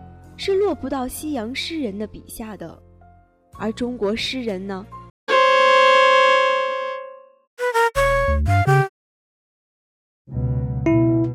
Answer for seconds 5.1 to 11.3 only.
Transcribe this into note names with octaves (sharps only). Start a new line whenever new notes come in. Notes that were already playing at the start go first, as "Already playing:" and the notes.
C5 C#5
B4
A#4
E1 C#5
D2
G2 F5
C#3 G4
C#2 B2 F#3
B2 E4